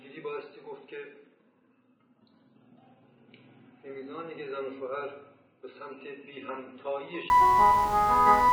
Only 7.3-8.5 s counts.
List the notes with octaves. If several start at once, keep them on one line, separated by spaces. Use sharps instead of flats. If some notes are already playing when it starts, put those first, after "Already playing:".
Already playing: B5
F#4
G#3
G#3
G#4
B3
G#3 B5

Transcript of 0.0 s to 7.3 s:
گیری بایستی گفت که میزانی که زن و شوهر به سمت بی همتایی